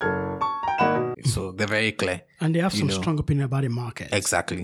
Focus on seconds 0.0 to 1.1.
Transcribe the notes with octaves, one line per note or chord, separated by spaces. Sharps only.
F#1 A4 F6 G#6
A5 C#6
G5 A#5
G#1 A#3 D#5 F#5 B5 E7
B2